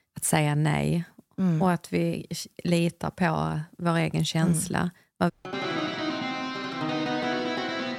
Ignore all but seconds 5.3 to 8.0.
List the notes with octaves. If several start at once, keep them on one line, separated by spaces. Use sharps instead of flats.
F#3
G3 C4
F#3
E4
E3
F#3 D#4
E4
D#4
C4
C4
G3
F#3
E3
D#3
B3 D#4
B3 D#4
B3 E4
F#4
E4
C4 F#4
E4
B3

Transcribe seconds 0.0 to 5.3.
att säga nej. Mm. Och att vi litar på vår egen känsla. Vad